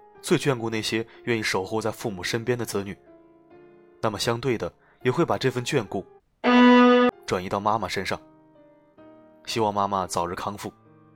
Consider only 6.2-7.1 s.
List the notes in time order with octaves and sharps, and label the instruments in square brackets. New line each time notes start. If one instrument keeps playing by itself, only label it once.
[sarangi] B3